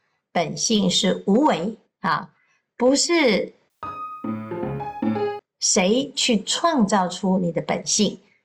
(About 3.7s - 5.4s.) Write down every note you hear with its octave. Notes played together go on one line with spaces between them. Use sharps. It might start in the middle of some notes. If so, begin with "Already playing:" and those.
D#6
A2
F3
C#2
G#5
A2
G#4